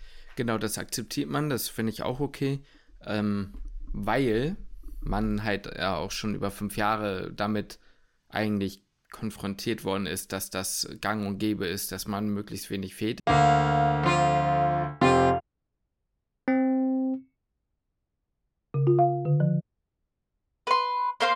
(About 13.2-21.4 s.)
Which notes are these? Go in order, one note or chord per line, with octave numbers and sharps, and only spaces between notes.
D2 A#3 F5
F2 F4
F1 C4 F4 G4
C4
C#3
F4
F5
D3
F3
B4 C6
A#3 C5 F5 C6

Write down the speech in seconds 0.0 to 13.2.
Genau, das akzeptiert man, das finde ich auch okay, ähm, weil man halt ja auch schon über fünf Jahre damit eigentlich konfrontiert worden ist, dass das gang und gäbe ist, dass man möglichst wenig fehlt